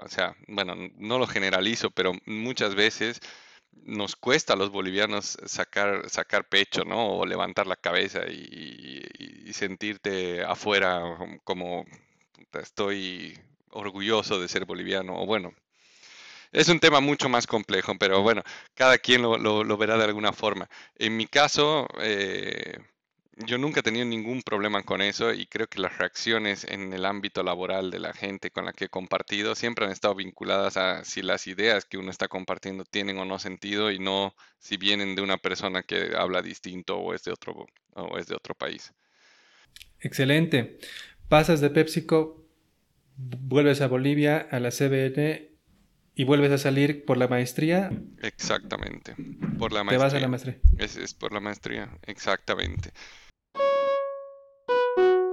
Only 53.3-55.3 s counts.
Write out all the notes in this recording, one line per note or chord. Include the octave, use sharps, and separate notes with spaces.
C#5
B4
F#4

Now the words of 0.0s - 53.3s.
O sea, bueno, no lo generalizo, pero muchas veces nos cuesta a los bolivianos sacar, sacar pecho, ¿no? O levantar la cabeza y, y sentirte afuera como estoy orgulloso de ser boliviano. O bueno, es un tema mucho más complejo, pero bueno, cada quien lo, verá de alguna forma. En mi caso, eh, yo nunca he tenido ningún problema con eso y creo que las reacciones en el ámbito laboral de la gente con la que he compartido siempre han estado vinculadas a si las ideas que uno está compartiendo tienen o no sentido y no si vienen de una persona que habla distinto o es de otro, o es de otro país. Excelente. Pasas de PepsiCo, vuelves a Bolivia, a la CBN y vuelves a salir por la maestría. Exactamente, por la maestría. Te vas a la maestría. Es, por la maestría, exactamente.